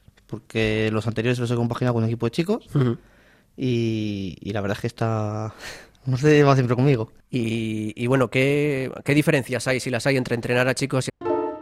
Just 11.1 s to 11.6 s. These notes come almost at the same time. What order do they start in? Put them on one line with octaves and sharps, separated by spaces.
F4 A4 D#4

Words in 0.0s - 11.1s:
porque los anteriores los he compaginado con un equipo de chicos. Y, y la verdad es que está. No sé, va siempre conmigo. Y, y bueno, ¿qué, qué diferencias hay, si las hay, entre entrenar a chicos y